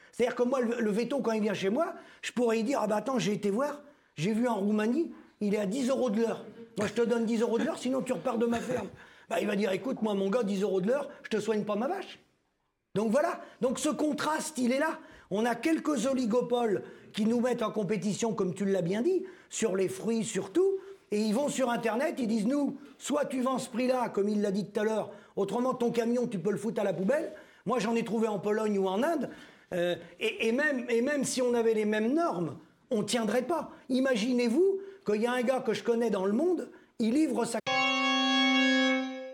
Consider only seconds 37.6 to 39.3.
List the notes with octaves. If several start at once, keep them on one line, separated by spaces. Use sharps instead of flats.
C4 C#5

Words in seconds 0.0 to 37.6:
C'est-à-dire que moi, le, le, veto, quand il vient chez moi, je pourrais lui dire, ah bah attends, j'ai été voir, j'ai vu en Roumanie, il est à 10 euros de l'heure. Moi, je te donne 10 euros de l'heure, sinon tu repars de ma ferme. Bah, il va dire, écoute, moi, mon gars, 10 euros de l'heure, je te soigne pas ma vache. Donc voilà. Donc ce contraste, il est là. On a quelques oligopoles qui nous mettent en compétition, comme tu l'as bien dit, sur les fruits surtout. Et ils vont sur Internet, ils disent, nous, soit tu vends ce prix-là, comme il l'a dit tout à l'heure, autrement ton camion, tu peux le foutre à la poubelle. Moi, j'en ai trouvé en Pologne ou en Inde. Euh, et, même, et même si on avait les mêmes normes, on ne tiendrait pas. Imaginez-vous qu'il y a un gars que je connais dans le monde, il livre sa